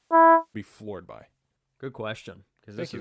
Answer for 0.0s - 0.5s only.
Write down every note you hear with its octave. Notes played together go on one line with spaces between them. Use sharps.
E4